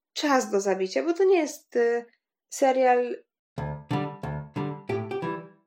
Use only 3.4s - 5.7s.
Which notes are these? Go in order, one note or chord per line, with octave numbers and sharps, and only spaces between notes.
D2
D3 G3
D2
D3 G3
A2 G4
G4
E3 G3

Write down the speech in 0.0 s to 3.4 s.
czas do zabicia, bo to nie jest yy, serial,